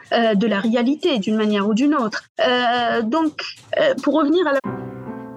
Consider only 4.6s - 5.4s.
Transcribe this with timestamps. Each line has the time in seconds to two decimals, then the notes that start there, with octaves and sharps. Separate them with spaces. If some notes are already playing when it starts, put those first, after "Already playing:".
4.64 C2 B2 G3 C4 C6
5.06 B2 A3 C4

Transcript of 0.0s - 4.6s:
euh, de la réalité d'une manière ou d'une autre. Euh, donc, euh, pour revenir à la